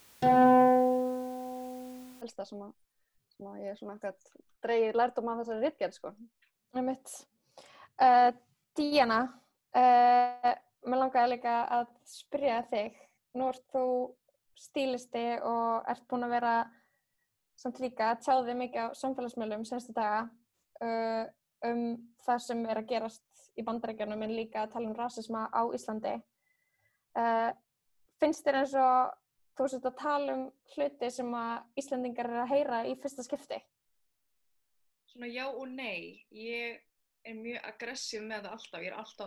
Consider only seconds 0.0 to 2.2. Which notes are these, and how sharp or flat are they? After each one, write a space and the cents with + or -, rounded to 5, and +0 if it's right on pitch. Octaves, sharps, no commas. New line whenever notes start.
B3 +45